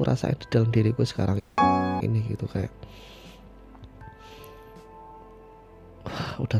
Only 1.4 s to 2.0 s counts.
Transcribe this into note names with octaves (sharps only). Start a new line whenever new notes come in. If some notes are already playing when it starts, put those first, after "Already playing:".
F#2 F#3 B3 G#5 C#6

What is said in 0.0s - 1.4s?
rasain di dalam diriku sekarang